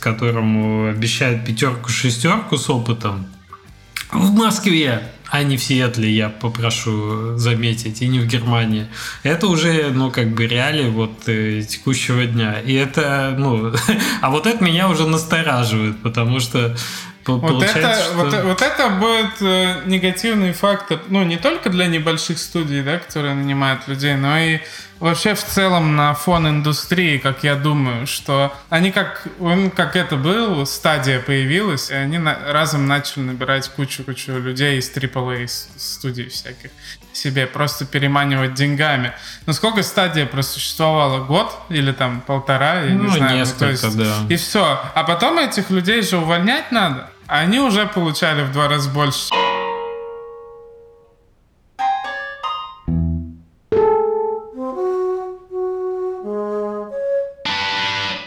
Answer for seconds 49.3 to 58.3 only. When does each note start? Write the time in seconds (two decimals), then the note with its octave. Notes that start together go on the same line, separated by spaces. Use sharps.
49.31 A#4 C#5 F5 G#5 A#5 B5
51.79 G5 G#5 A#5 C6
52.04 C#5 D5
52.43 A#5 C6 D#6
52.88 E2
53.72 G#4 A4
54.53 C4
54.74 F#4
55.50 F#4
56.23 G#3
56.90 C#5
57.46 D4 B4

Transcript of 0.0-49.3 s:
которому обещают пятерку шестерку с опытом в Москве, а не в Сиэтле, я попрошу заметить, и не в Германии. Это уже, ну, как бы реалии вот э, текущего дня. И это, ну, а вот это меня уже настораживает, потому что вот это, что... вот, вот это будет э, негативный фактор, ну, не только для небольших студий, да, которые нанимают людей, но и вообще в целом на фон индустрии, как я думаю, что они как, как это было, стадия появилась, и они на, разом начали набирать кучу-кучу людей из AAA студий всяких себе, просто переманивать деньгами. Но сколько стадия просуществовала? Год или там полтора? Я ну, не знаю. Несколько, ну, есть, да. И все. А потом этих людей же увольнять надо. Они уже получали в два раза больше,